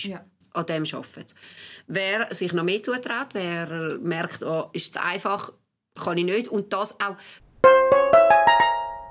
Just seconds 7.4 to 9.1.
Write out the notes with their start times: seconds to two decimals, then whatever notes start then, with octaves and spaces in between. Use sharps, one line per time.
7.64 C5
7.92 C#5
8.13 E5
8.30 G#5
8.47 A#5
8.60 A#5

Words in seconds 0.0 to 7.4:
Ja. An dem arbeiten sie. Wer sich noch mehr zutraut, wer merkt, oh, ist es einfach, kann ich nicht. Und das auch ein